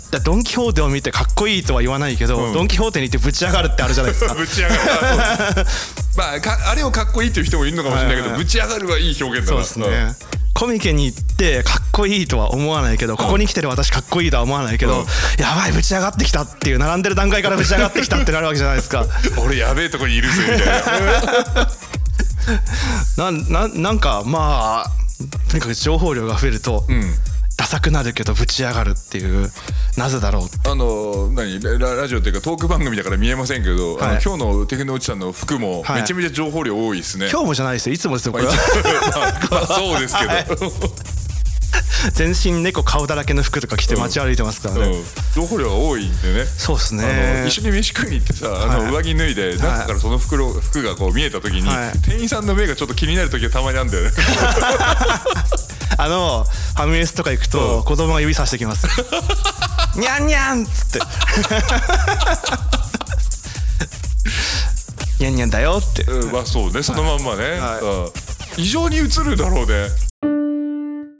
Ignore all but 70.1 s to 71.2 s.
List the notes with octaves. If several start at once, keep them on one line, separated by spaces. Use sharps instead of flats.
D4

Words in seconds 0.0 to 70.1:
だドン・キホーテを見てかっこいいとは言わないけど、うん。ドン・キホーテに行ってぶち上がるってあるじゃないですか。ぶち上がる。まあかあれをかっこいいっていう人もいるのかもしれないけど、ぶち上がるはいい表現だな。そうですね。コミケに行ってかっこいいとは思わないけどここに来てる私かっこいいとは思わないけど、うん。やばいぶち上がってきたっていう並んでる段階からぶち上がってきたってなるわけじゃないですか。うん俺やべえとこにいるぜみたいな。なんなんなんかまあとにかく情報量が増えると、んダサくなるけどぶち上がるっていう。なぜだろうあの何？ララジオっていうかトーク番組だから見えませんけど、あのはい今日のテクノ内さんの服もはい。めちゃめちゃ情報量多いですね、今日もじゃないですよ。いつもですよこれは。まあ まあそうですけど、はい。全身猫顔だらけの服とか着て街歩いてますからね、うん、情報量が多いんでね。そうですあのね一緒に飯食いに行ってさあの、はい。上着脱いで中からその袋服がこう見えた時に、はい。店員さんの目がちょっと気になる時がたまにあるんだよねあのファミレスとか行くと子供が指さしてきます。にゃんにゃんっつって。にゃんにゃんだよって。うんまあそうね。そのまんまね、はい。うん。異常に映るだろうね。